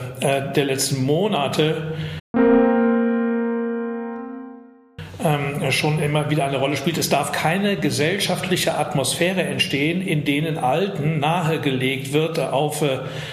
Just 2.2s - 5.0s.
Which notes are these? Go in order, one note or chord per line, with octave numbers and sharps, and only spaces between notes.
A#3 C4 A#4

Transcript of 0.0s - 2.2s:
äh, der letzten Monate